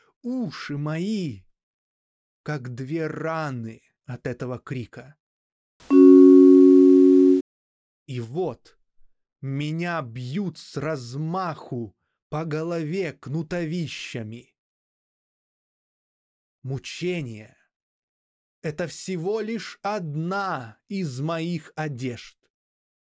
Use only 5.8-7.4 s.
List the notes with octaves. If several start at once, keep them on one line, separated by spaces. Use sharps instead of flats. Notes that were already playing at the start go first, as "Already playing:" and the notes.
C#4 F#4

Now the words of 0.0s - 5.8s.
Уши мои, как две раны от этого крика.